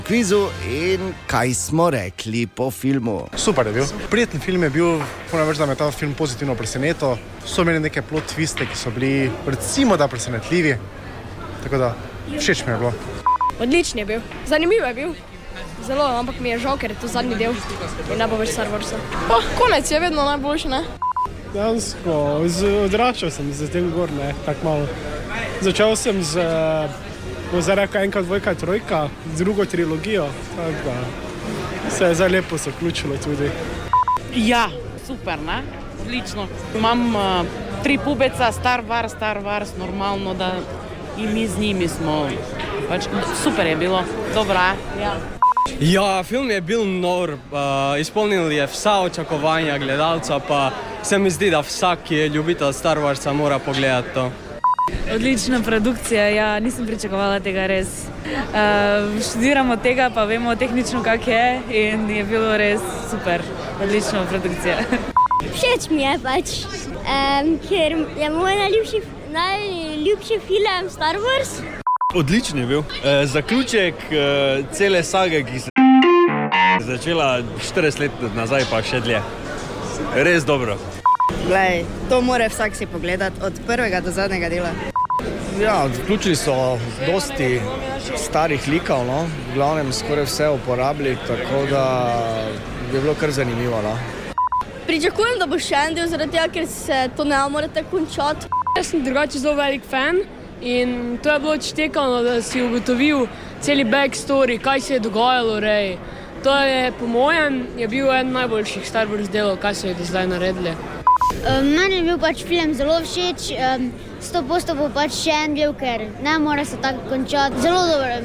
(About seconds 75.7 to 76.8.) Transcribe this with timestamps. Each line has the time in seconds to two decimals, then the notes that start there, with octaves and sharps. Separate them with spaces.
75.78 C4
76.04 F4
76.28 D2
76.54 F#2 A#5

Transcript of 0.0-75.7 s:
kvizu. In kaj smo rekli po filmu? Super je bil. Prijeten film je bil, reči, da me je ta film pozitivno presenetil. So imeli neke plot twiste, ki so bili, recimo, da presenetljivi. Tako da všeč mi je bilo. Odličen je bil, zanimiv je bil. Zelo, ampak mi je žal, ker je to zadnji del in ne bo več Star Warsa. Oh, konec je vedno najboljši, ne? Dejansko odraščal sem z tem gor, ne, tako malo. Začel sem z, bo zdaj rekel, enkrat, dvojka, trojka, z drugo trilogijo, tako da se je zdaj lepo zaključilo tudi. Ja, super, ne? odlično. Imam uh, tri pubeca, Star Wars, Star Wars, normalno, da in mi z njimi smo. Pač, super je bilo, dobro. Ja. Ja, film je bil nor, uh, izpolnil je vsa očakovanja gledalca, pa se mi zdi, da vsak, ki je ljubitelj Star Warsa, mora pogledati to. Odlična produkcija, ja, nisem pričakovala tega res. Uh, študiramo tega, pa vemo tehnično, kak je in je bilo res super, odlična produkcija. Všeč mi je pač, um, ker je moj najljubši, najljubši film Star Wars. Odličen je bil. E, zaključek e, cele sage, ki se